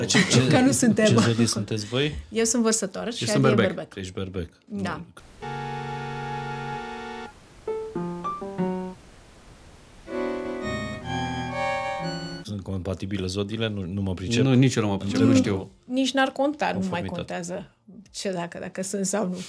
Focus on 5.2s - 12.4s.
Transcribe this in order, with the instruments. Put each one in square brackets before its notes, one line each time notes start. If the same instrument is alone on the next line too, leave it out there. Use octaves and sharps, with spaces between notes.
[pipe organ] C#3 [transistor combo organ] A#3 F#4 A4 [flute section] G#5 F6
[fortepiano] A4
F3
D6
G3
F#3
[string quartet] B3 D4 E4 F#4 C5 C#5
D2 G#2 C3 D#5 C#6 A#6
E2 B2 C4 G5 A5 G#6
C#5 D5 G5 A#5
E3 F3 C#4 F#6